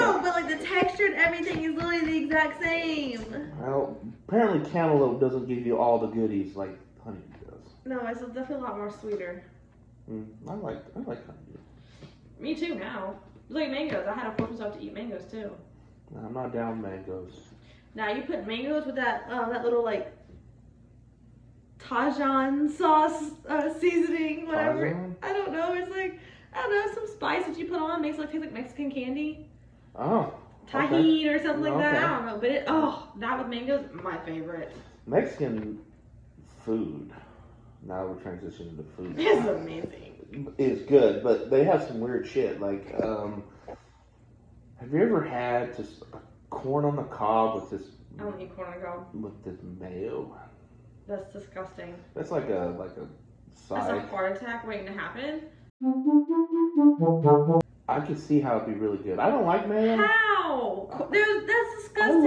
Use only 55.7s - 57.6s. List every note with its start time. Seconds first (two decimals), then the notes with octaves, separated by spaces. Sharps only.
55.81 C4
56.05 D4
56.29 E4
56.52 E4
56.76 D4
56.98 E3
57.22 D3
57.45 E3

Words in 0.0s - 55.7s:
No, but like the texture and everything is literally the exact same. Well, apparently cantaloupe doesn't give you all the goodies like honey does. No, it's definitely a lot more sweeter. Mm, I like I like honeydew. Me too now. It's like mangoes. I had to force myself to eat mangoes too. I'm not down mangoes. Now you put mangoes with that uh, that little like Tajín sauce uh, seasoning, whatever. Tajín? I don't know. It's like I don't know some spice that you put on makes it like taste like Mexican candy, Oh, okay. or something like that. I don't know, but it oh that with mangoes my favorite. Mexican food. Now we're transitioning to food. It's amazing. It's good, but they have some weird shit. Like, um, have you ever had just a corn on the cob with this I don't eat corn on the cob. with this mayo? That's disgusting. That's like a like a That's a side. heart attack waiting to happen.